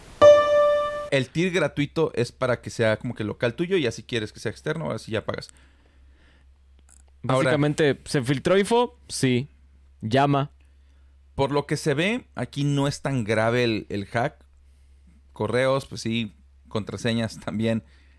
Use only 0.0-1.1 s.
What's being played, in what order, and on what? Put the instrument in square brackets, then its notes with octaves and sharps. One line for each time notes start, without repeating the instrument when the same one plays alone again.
[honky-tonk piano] D5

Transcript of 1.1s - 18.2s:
El tier gratuito es para que sea como que local tuyo y así quieres que sea externo, ahora sí ya pagas. ahora- Básicamente, ¿se filtró info? Sí. Llama. Por lo que se ve, aquí no es tan grave el, el hack. Correos, pues sí, contraseñas también.